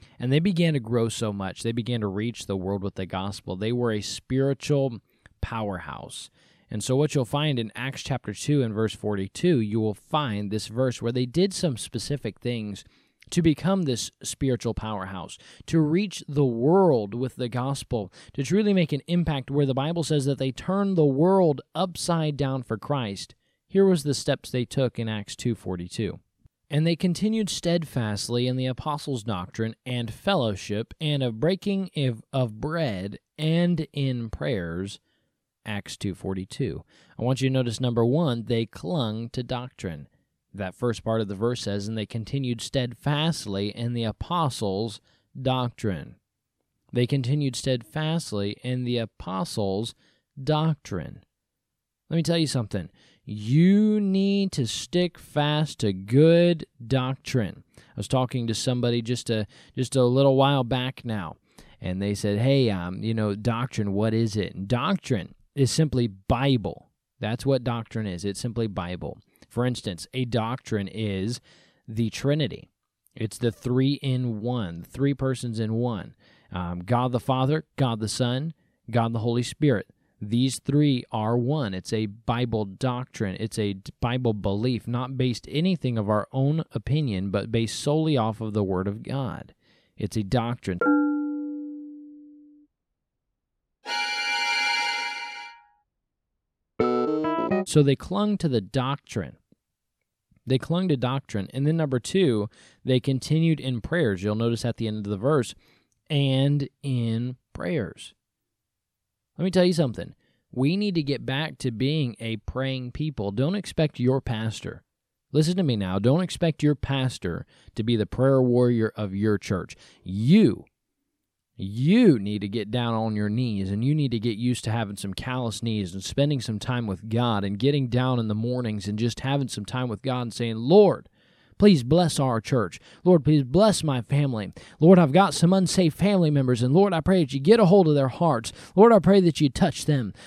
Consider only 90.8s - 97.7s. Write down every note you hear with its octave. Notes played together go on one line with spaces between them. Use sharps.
D4 B4
G#5 A#5 F6 F#6 C7 D7
B2 A4 E6
D#3
E4
A#1
F#3 G3 D#5